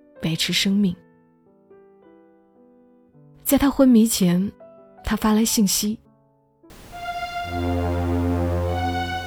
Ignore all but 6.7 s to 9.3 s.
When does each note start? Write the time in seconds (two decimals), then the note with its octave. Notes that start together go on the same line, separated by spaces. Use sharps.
6.89 F5
7.42 F2
8.61 F#5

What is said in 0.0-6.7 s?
维持生命。在他昏迷前，他发来信息